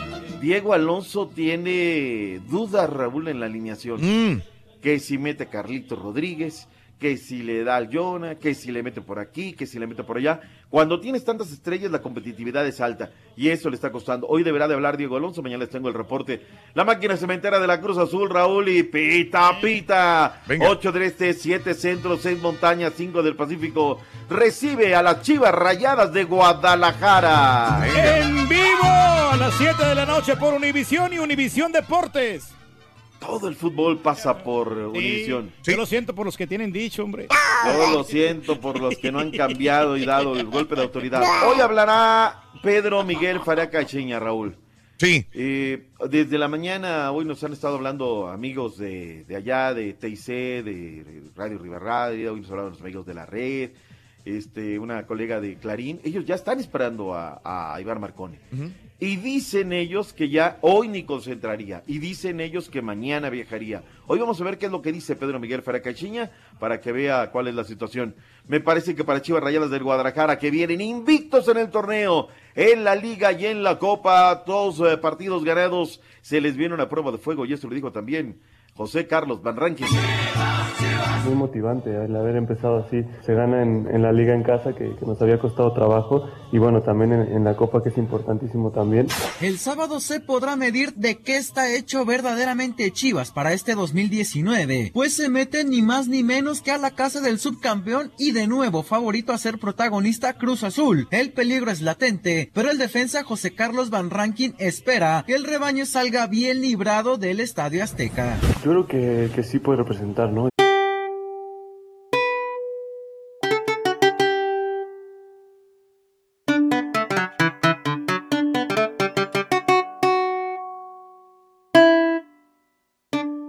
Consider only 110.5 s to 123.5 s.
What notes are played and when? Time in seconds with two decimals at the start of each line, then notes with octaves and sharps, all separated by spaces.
110.59 G4
112.13 B4
113.43 G4
113.51 A4
113.68 A4
113.85 F#4
114.02 G4
114.20 G4
116.48 D4
116.71 B3
116.94 A3
117.10 G3
117.16 F#3
117.40 E3
117.63 E3
117.85 D3
118.08 F#3
118.32 D4
118.54 B3
118.70 G3
118.77 A3
119.00 G3
119.17 G3
119.35 G3
119.52 F#4
119.68 F#4
120.03 F#4
121.75 E4
123.13 D4